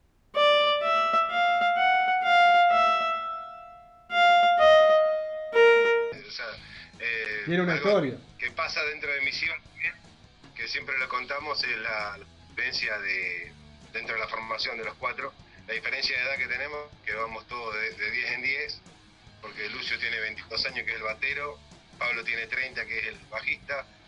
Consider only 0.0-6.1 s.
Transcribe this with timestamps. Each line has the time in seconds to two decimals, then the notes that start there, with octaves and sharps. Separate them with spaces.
0.35 D5
0.82 E5
1.30 F5
1.77 F#5
2.24 F5
2.71 E5
4.12 F5
4.59 D#5
5.54 A#4